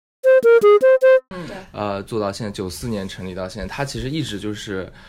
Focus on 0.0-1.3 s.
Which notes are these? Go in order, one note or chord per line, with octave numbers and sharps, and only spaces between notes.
C5
A#4
G#4
C5
C5